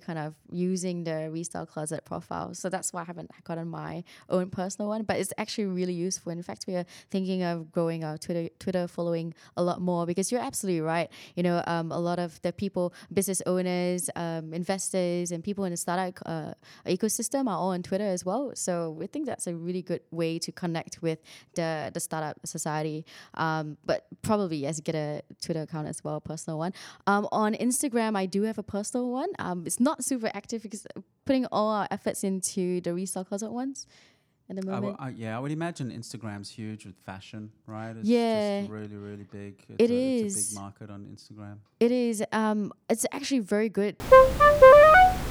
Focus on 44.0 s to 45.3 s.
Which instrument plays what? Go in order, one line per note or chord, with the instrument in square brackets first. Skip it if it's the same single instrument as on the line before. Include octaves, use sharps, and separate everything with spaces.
[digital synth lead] C5
D5
C5
D5
D#5
F#5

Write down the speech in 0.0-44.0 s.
kind of using the Restyle Closet profile. So that's why I haven't gotten my own personal one. But it's actually really useful. In fact, we are thinking of growing our Twitter Twitter following a lot more because you're absolutely right. You know, um, a lot of the people, business owners, um, investors, and people in the startup uh, ecosystem are all on Twitter as well. So we think that's a really good way to connect with the the startup society. Um, but probably yes, get a Twitter account as well, personal one. Um, on Instagram, I do have a personal one. Um, it's not super active because putting all our efforts into the Restyle Closet ones at the moment. I, yeah, I would imagine Instagram's huge with fashion, right? It's yeah, really, really big. It's it a, is. It's a big market on Instagram. It is. Um, it's actually very good